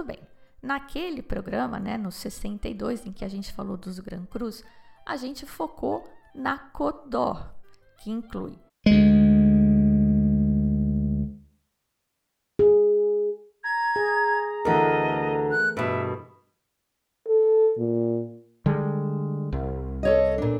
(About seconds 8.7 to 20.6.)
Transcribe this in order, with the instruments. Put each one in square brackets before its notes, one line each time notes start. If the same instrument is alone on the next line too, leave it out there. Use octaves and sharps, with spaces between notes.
[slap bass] D2 G#3
[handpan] G#4
[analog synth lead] A#5 [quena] G#6
[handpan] G#4
[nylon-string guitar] D2 D3 [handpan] E3 A3 A#4 [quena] D#5
[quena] F#6
[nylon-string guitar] G2 B2 [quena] E5
[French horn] A4
A#2
[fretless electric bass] D3 G3 G#3
C2
[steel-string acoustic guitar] A4 C#5 D#5
A#2 D4